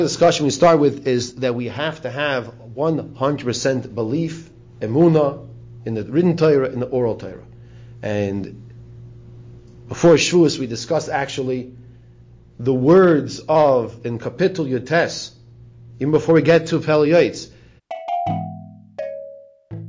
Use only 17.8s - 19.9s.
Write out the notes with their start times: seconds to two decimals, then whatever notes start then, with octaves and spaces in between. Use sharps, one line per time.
17.91 E5 F#5
18.08 F5 G5
18.26 G#2 E3 G#3 B3 E5 F#5
18.99 C#5 D#5
19.71 A2 E3